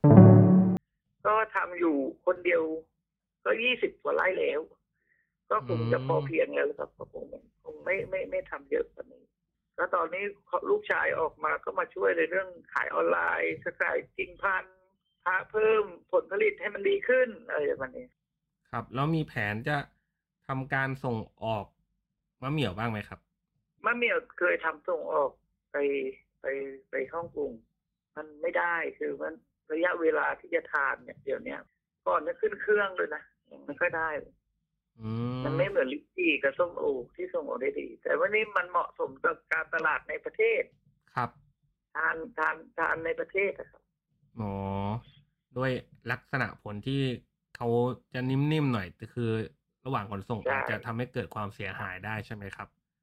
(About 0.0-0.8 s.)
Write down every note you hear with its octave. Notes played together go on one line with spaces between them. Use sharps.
D3
A2
F#3